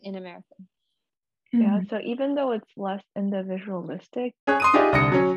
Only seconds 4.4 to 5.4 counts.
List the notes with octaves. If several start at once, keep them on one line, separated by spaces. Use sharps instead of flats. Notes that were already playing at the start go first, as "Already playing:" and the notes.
C#4 G#4 C#5 F#6
C6 D#6 D#7
D#4 F4 G4 G#4 D5 E5
C2 D3 D#6 A#6 C#7
F#3 C#4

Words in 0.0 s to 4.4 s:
in america. Yeah so even though it's less individualistic